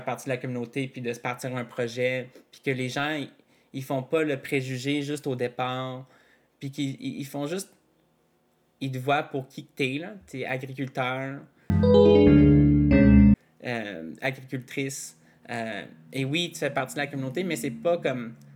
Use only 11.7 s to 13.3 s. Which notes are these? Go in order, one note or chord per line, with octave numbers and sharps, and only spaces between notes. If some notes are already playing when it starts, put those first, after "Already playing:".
Already playing: F#2 E3 G#3
B4
G#4
E4
D4
D2 D3 F#3 A3
C#2 B2 G#3 C#4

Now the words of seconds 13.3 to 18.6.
euh, agricultrice euh, et oui tu fais partie de la communauté mais c'est pas comme